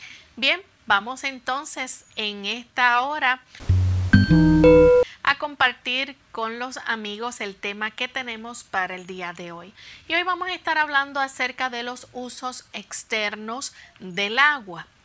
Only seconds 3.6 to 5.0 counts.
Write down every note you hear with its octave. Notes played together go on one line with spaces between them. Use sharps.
F#2
G2 G3 B3 G6
D1 E3 D#4
B4